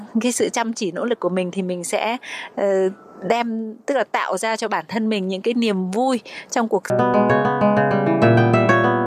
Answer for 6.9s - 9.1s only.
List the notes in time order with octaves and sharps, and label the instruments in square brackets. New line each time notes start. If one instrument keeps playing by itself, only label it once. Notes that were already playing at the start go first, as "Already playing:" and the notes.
Already playing: [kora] B2 G3
B3
G#3
C#3 C#5
B3
G#3
C#3
G3
E3
A#2 E5
B3 G5
G3 E5
A#2 C#5
B3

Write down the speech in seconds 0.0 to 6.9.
cái sự chăm chỉ nỗ lực của mình thì mình sẽ uh, đem tức là tạo ra cho bản thân mình những cái niềm vui trong cuộc